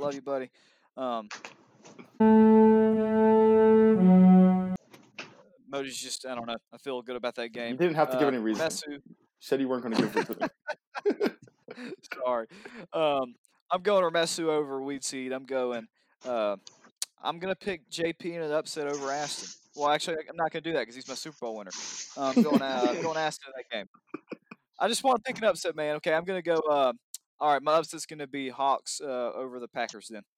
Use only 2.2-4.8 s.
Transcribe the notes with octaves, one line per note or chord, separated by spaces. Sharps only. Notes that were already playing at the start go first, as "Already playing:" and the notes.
Already playing: A3
A3
F#3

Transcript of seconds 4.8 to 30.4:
Moji's just, I don't know. I feel good about that game. You didn't have to give Uh, any reason. Mesu, said you weren't going to give reason. Sorry. Um, I'm going Ramesu over Weed Seed. I'm going. Uh, I'm going to pick JP in an upset over Aston. Well, actually, I'm not going to do that because he's my Super Bowl winner. I'm going. Uh, I'm going Aston in that game. I just want to pick an upset, man. Okay, I'm going to go. Uh, all right, my upset's going to be Hawks uh, over the Packers then.